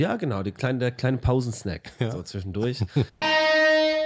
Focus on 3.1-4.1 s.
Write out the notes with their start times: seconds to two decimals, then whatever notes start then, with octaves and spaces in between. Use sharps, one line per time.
3.22 D#5 A#5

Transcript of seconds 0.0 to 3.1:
Ja, genau, die kleine, der kleine Pausensnack ja. so zwischendurch.